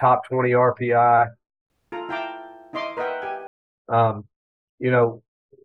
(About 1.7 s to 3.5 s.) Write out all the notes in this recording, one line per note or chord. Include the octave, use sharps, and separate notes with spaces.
F4 A4 A#5
E4 F5 G5 A5 A#5 D6
D#4 E4 D#5 C6 D6
A#4 B4 D#5 E5 F#5 G5
G4 G#5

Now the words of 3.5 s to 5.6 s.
Um, you know,